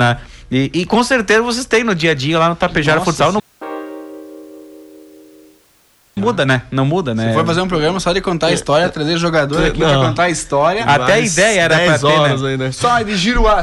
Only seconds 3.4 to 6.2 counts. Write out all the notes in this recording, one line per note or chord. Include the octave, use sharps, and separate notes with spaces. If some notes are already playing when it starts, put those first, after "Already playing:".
D#4 G4 A#4 C5 C#5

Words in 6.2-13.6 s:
muda, né? Não muda, né? Se for fazer um programa só de contar a história, trazer jogador aqui pra contar a história. Até a ideia era pra ter, né? Aí, né? Só de Giruá.